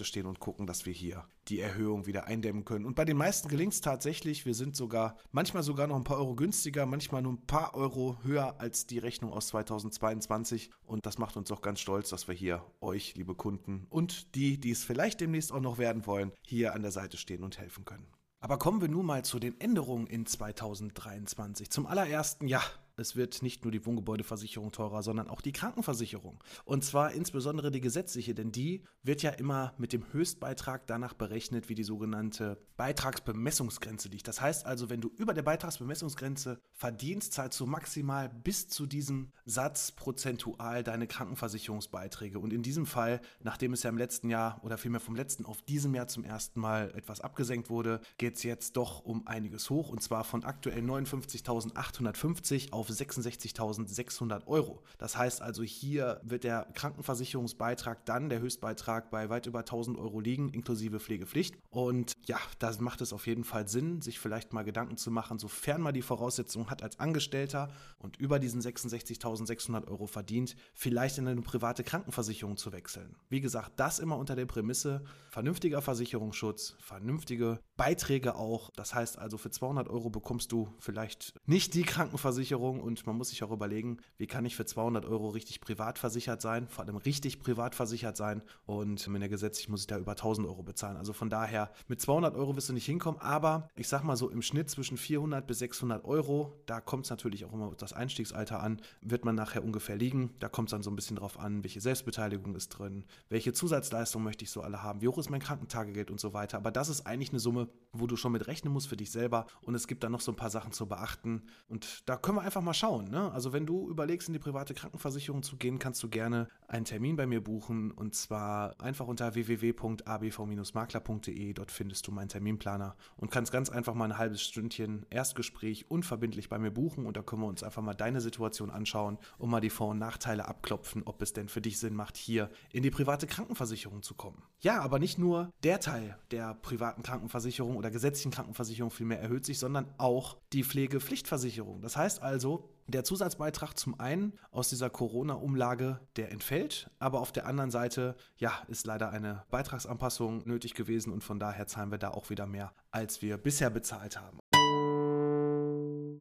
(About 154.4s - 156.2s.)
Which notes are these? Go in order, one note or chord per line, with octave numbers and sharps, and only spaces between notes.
D3 B5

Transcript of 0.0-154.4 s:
stehen und gucken, dass wir hier die Erhöhung wieder eindämmen können. Und bei den meisten gelingt es tatsächlich. Wir sind sogar manchmal sogar noch ein paar Euro günstiger, manchmal nur ein paar Euro höher als die Rechnung aus 2022. Und das macht uns auch ganz stolz, dass wir hier euch, liebe Kunden und die, die es vielleicht demnächst auch noch werden wollen, hier an der Seite stehen und helfen können. Aber kommen wir nun mal zu den Änderungen in 2023. Zum allerersten, ja, es wird nicht nur die Wohngebäudeversicherung teurer, sondern auch die Krankenversicherung. Und zwar insbesondere die gesetzliche, denn die wird ja immer mit dem Höchstbeitrag danach berechnet, wie die sogenannte Beitragsbemessungsgrenze liegt. Das heißt also, wenn du über der Beitragsbemessungsgrenze verdienst, zahlst du maximal bis zu diesem Satz prozentual deine Krankenversicherungsbeiträge. Und in diesem Fall, nachdem es ja im letzten Jahr oder vielmehr vom letzten auf diesem Jahr zum ersten Mal etwas abgesenkt wurde, geht es jetzt doch um einiges hoch. Und zwar von aktuell 59.850 auf 66.600 Euro. Das heißt also, hier wird der Krankenversicherungsbeitrag dann, der Höchstbeitrag, bei weit über 1000 Euro liegen, inklusive Pflegepflicht. Und ja, da macht es auf jeden Fall Sinn, sich vielleicht mal Gedanken zu machen, sofern man die Voraussetzungen hat als Angestellter und über diesen 66.600 Euro verdient, vielleicht in eine private Krankenversicherung zu wechseln. Wie gesagt, das immer unter der Prämisse, vernünftiger Versicherungsschutz, vernünftige Beiträge auch. Das heißt also, für 200 Euro bekommst du vielleicht nicht die Krankenversicherung und man muss sich auch überlegen, wie kann ich für 200 Euro richtig privat versichert sein, vor allem richtig privat versichert sein und in der gesetzlich muss ich da über 1000 Euro bezahlen. Also von daher, mit 200 Euro wirst du nicht hinkommen, aber ich sag mal so im Schnitt zwischen 400 bis 600 Euro, da kommt es natürlich auch immer das Einstiegsalter an, wird man nachher ungefähr liegen. Da kommt es dann so ein bisschen drauf an, welche Selbstbeteiligung ist drin, welche Zusatzleistung möchte ich so alle haben, wie hoch ist mein Krankentagegeld und so weiter. Aber das ist eigentlich eine Summe, wo du schon mit rechnen musst für dich selber und es gibt dann noch so ein paar Sachen zu beachten und da können wir einfach einfach mal schauen. Ne? Also wenn du überlegst, in die private Krankenversicherung zu gehen, kannst du gerne einen Termin bei mir buchen und zwar einfach unter www.abv-makler.de. Dort findest du meinen Terminplaner und kannst ganz einfach mal ein halbes Stündchen Erstgespräch unverbindlich bei mir buchen und da können wir uns einfach mal deine Situation anschauen und mal die Vor- und Nachteile abklopfen, ob es denn für dich Sinn macht, hier in die private Krankenversicherung zu kommen. Ja, aber nicht nur der Teil der privaten Krankenversicherung oder gesetzlichen Krankenversicherung vielmehr erhöht sich, sondern auch die Pflegepflichtversicherung. Das heißt also, der Zusatzbeitrag zum einen aus dieser Corona-Umlage, der entfällt, aber auf der anderen Seite, ja, ist leider eine Beitragsanpassung nötig gewesen und von daher zahlen wir da auch wieder mehr, als wir bisher bezahlt haben.